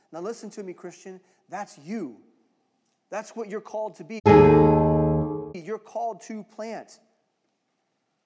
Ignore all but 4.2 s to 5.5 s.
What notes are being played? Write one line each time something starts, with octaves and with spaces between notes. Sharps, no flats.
D#2 B2 D#4 G#4 A4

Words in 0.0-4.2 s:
Now, listen to me, Christian. That's you. That's what you're called to be.